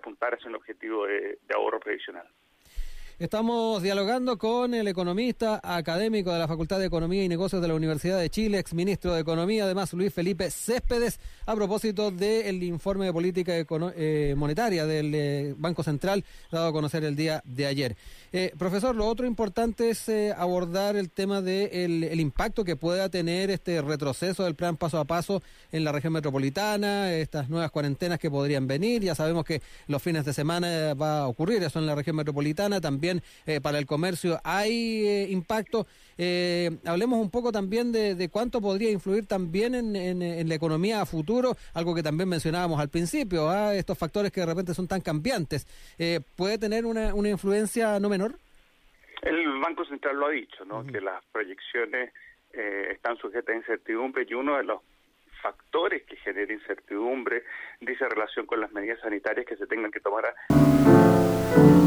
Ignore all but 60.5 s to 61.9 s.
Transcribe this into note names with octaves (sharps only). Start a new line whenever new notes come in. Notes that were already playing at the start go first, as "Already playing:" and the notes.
Already playing: D2 C#3 G#3 B3
A2 F3 A3
B4
F2 D3 F#3 A3 C#4 A4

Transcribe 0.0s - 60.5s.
apuntar hacia un objetivo de, de ahorro previsional. Estamos dialogando con el economista académico de la Facultad de Economía y Negocios de la Universidad de Chile, ex ministro de Economía, además Luis Felipe Céspedes, a propósito del informe de política eh, monetaria del eh, Banco Central dado a conocer el día de ayer. Eh, profesor, lo otro importante es abordar el tema del de el impacto que pueda tener este retroceso del plan paso a paso en la región metropolitana, estas nuevas cuarentenas que podrían venir. Ya sabemos que los fines de semana va a ocurrir eso en la región metropolitana, también eh, para el comercio hay eh, impacto. Eh, hablemos un poco también de, cuánto podría influir también en, la economía a futuro, algo que también mencionábamos al principio, ¿ah? estos factores que de repente son tan cambiantes. ¿Puede tener una, influencia no menor? El Banco Central lo ha dicho, ¿no? Que las proyecciones están sujetas a incertidumbre y uno de los factores que generen incertidumbre, dice relación con las medidas sanitarias que se tengan que tomar